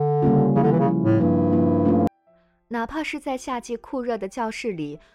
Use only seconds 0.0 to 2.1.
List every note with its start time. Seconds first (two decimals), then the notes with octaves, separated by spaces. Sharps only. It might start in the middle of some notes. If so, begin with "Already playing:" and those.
Already playing: D3
0.22 C#3 G3 A#3 C#4 F4
0.56 C#3 F3 A#3 E4
0.63 D3
0.72 E3
0.80 C#3
0.88 F3 A#3 E4
1.04 A2
1.20 G2 F3 A#3 E4
1.52 F3 A#3 E4
1.85 A3 C#4 F4